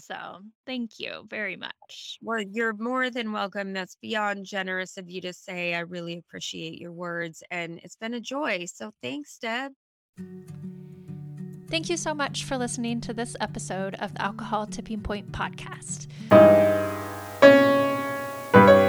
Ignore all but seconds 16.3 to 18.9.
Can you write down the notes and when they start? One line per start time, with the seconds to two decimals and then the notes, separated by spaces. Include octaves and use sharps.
16.31 G2 E3 G#3 D#4 D#5
17.42 C#4 C#5
18.54 G2 G3 B4
18.67 C#5